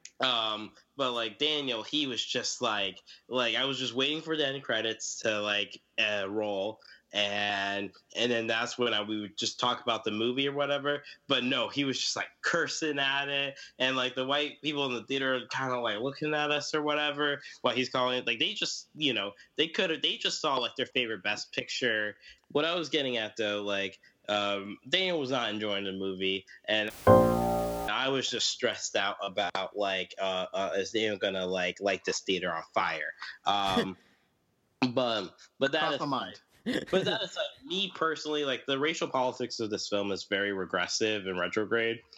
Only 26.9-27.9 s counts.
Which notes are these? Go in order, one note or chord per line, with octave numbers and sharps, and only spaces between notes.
A#1 C5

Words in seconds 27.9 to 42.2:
I was just stressed out about like, uh, uh, is Daniel gonna like light this theater on fire? Um, but but that is mind. but that is like me personally, like the racial politics of this film is very regressive and retrograde,